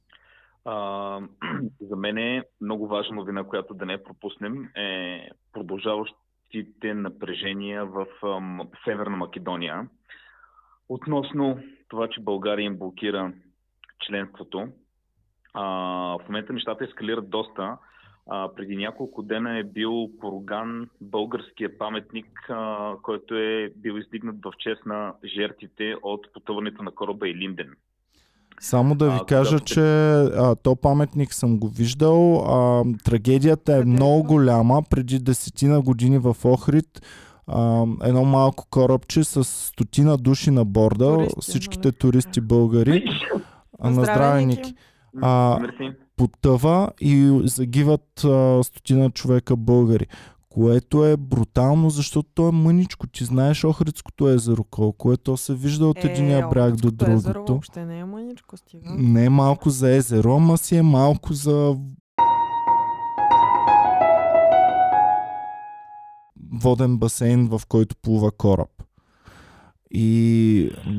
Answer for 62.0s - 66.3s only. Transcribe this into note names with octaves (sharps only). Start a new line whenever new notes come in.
A#5
A#5
G#5
A#5
B5
A#5
G#5
F#5
E5
E5
E5
F#5
F#5
G#5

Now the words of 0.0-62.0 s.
А, за мен е много важна новина, която да не пропуснем, е продължаващите напрежения в ам, Северна Македония. Относно това, че България им блокира членството, а, в момента нещата ескалират доста. А, преди няколко дена е бил поруган българския паметник, а, който е бил издигнат в чест на жертвите от потъването на кораба Илинден. Само да ви А, кажа, когато- че а, то паметник съм го виждал. А, трагедията е е много голяма. Преди десетина години в Охрид а, едно малко корабче с стотина души на борда, Туристи, всичките нали? туристи българи, а, на здраве, Ники, А, потъва и загиват а, стотина човека българи. Което е брутално, защото то е мъничко. Ти знаеш Охридското езеро колко е. То се вижда от единия бряг до Охридското езеро другото. Въобще не е мъничко, стига. Не е малко за езеро, ама си е малко за